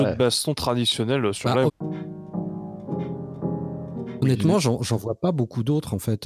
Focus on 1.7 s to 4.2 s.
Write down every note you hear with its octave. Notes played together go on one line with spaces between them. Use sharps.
A#1 G#2 D#3 F#3
A#1 G#2 D#3 F#3
F2 C3 E3 G#3 C#4
F2 C3 E3 G#3 C#4
B2 G3 A#3